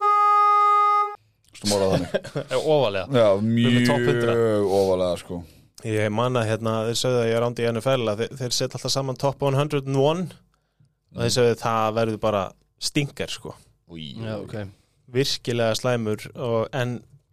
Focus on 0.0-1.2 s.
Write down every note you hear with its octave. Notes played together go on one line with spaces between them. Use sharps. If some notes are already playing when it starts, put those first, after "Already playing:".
G#4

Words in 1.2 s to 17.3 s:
ofalega. Já, með topp 100. mjög ofalega sko. Ég manna hérna, þeir sögðu að ég er ándi í NFL að þeir, þeir setja alltaf saman top 101 og þeir sögðu það verður bara stingar sko. Új, já, ok. Virkilega slæmur og, en